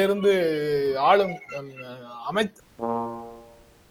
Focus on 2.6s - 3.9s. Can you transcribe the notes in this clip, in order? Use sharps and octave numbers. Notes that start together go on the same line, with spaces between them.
A#2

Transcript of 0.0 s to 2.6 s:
இருந்து ஆளும் அமை